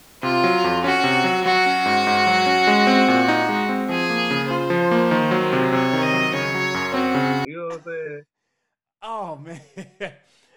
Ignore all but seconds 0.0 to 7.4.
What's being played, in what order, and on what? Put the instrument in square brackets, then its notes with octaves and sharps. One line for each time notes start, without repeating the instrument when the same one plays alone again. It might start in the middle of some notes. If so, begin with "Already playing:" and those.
[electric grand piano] C3 [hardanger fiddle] F4
[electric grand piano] F#3
F2
[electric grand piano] C#4 [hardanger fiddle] F#4
[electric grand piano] C3
F#3
[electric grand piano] F#3 [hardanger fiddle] F#4
[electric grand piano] C#4
G#2
G#2
F#3
C#4
G#3
C4
A#2
D#4
G#3
C4
[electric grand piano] F3 [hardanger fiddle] G#4
[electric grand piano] A#3
C#3
[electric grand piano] F4 [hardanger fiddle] C5
[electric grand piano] F3
A#3
D#3
F#3
C3
[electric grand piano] C3 [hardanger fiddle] C#5
[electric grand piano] D#3
[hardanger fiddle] D#5
[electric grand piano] F#3
[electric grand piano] C#3 [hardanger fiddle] C#5
[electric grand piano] F#3
F#2
[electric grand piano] C4 [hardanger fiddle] F#4
[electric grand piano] C#3